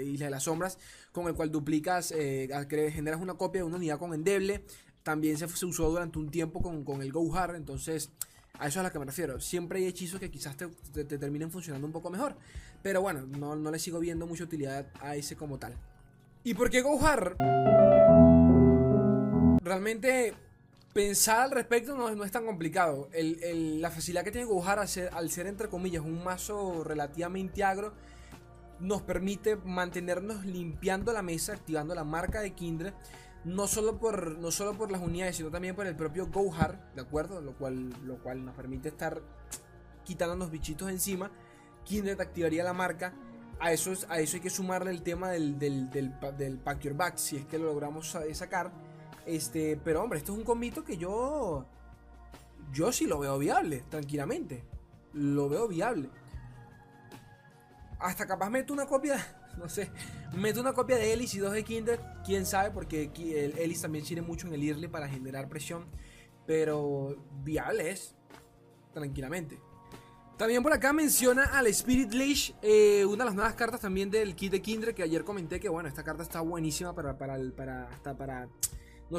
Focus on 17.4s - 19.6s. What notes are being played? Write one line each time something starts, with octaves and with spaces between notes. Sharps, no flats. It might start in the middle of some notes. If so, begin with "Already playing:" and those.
Already playing: C3 F5
G#3 E5
D5
E5
E2
C3
G#3
E2